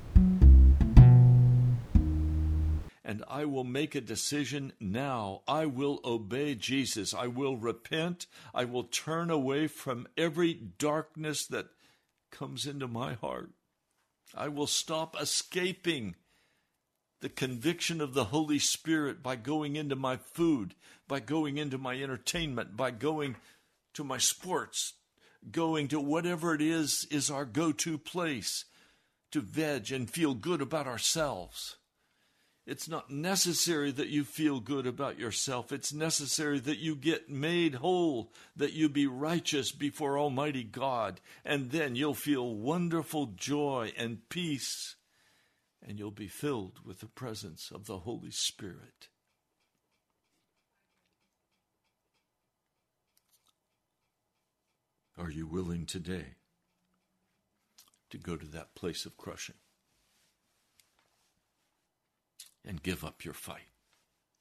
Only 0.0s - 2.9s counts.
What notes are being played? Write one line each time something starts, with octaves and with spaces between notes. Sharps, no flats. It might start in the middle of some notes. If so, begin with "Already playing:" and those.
F#3
C2
A2
B2 F3
D#2